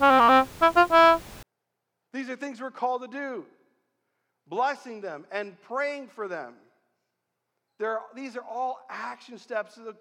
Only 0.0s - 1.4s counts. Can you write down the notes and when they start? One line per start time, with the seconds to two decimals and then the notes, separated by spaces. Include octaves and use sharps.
0.01 C#4
0.10 C4
0.19 A#3
0.28 C4
0.62 E4
0.77 F4
0.92 E4